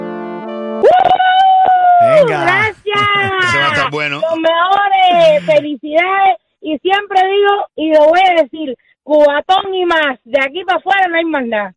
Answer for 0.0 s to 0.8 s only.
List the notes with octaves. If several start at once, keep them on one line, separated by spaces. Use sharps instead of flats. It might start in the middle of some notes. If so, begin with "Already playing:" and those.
Already playing: F3 A3 D4
A3 F4 D5